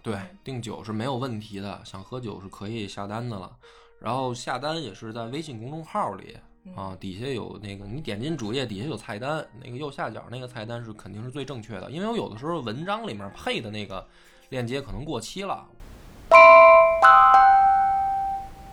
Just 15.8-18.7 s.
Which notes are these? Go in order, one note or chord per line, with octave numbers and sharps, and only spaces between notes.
E5 B5 C6 D7
G5 C6 D#6 E6 F#6
G5